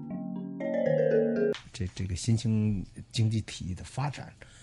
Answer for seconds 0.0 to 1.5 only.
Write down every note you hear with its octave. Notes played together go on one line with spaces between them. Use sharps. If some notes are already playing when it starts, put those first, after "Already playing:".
Already playing: D3 A#3 C#4
F#3
C#4
A#3 C#5 D#5
C5 D5
D#3 B4 C#5
A#4 C5
A#3 A4 B4
F#3 G#4 A#4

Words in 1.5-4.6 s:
这这个新兴经济体的发展，